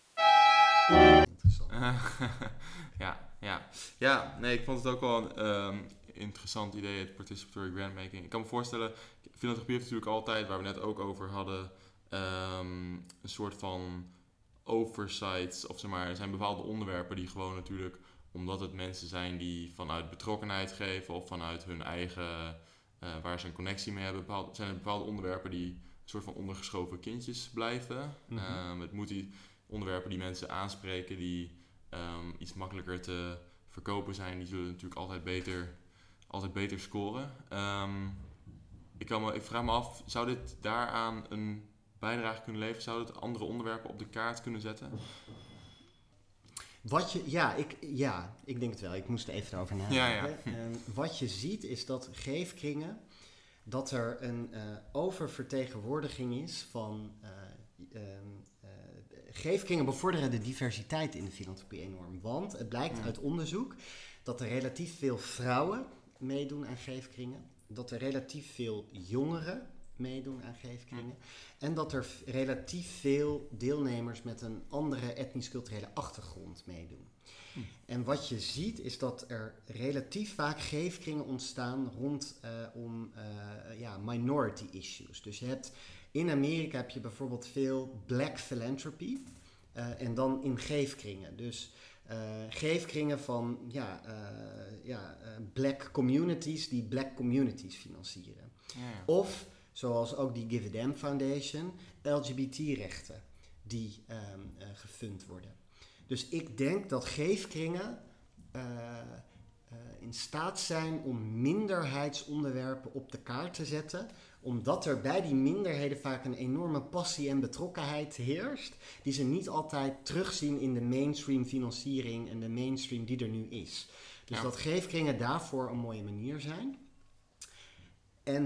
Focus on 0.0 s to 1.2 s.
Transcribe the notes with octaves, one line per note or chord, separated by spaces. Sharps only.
E5 G5 G#5
D#2 F3 D#4 F#4 D5 G5